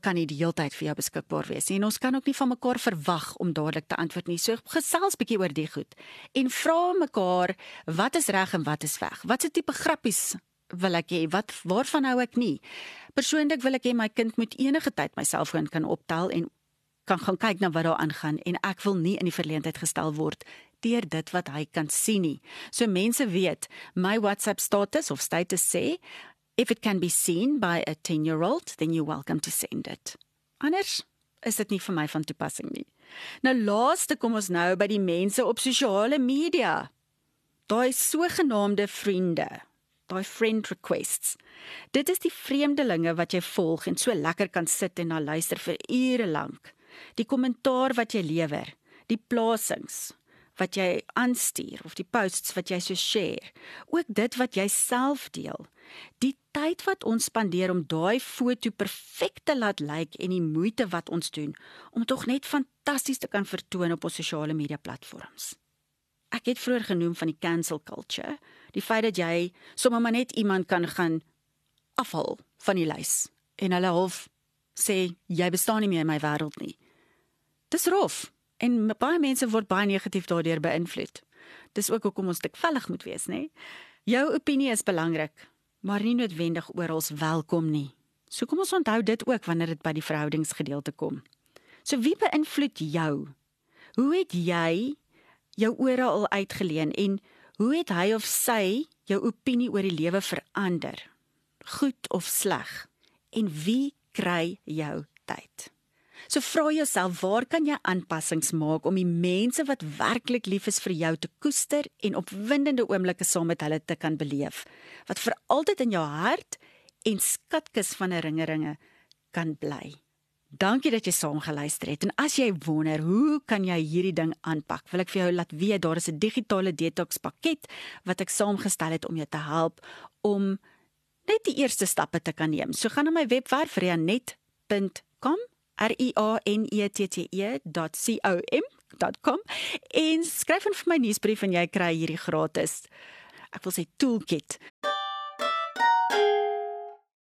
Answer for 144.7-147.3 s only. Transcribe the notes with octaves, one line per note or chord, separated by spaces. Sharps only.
D5 G5
D5 E5
F#5 A#5
G#4 F5 G5 G#5